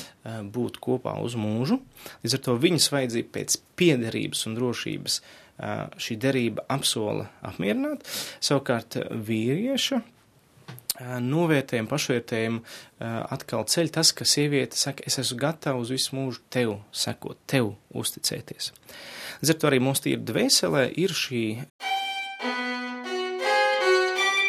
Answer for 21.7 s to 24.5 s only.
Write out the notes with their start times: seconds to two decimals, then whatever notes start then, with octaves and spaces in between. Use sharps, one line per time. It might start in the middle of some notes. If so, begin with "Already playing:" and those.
21.80 G5
22.39 B3
23.04 F#4
23.39 G#4 C5
23.79 F#4
24.15 G4 D6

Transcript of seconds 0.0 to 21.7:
būt kopā uz mūžu. Līdz ar to viņas vajadzība pēc piederības un drošības šī derība apsola apmierināt. Savukārt vīrieša novērtējumu, pašvērtējumu atkal ceļ tas, ka sieviete saka, es esmu gatava uz visu mūžu tev sekot, tev uzticēties. Līdz ar to arī mums tīri dvēselē ir šī